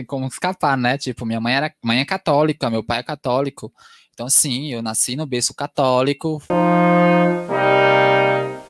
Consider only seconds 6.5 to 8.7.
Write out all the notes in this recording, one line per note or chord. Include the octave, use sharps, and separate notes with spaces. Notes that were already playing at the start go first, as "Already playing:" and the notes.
Already playing: F3 D#4
C3 G3 A#3 D#4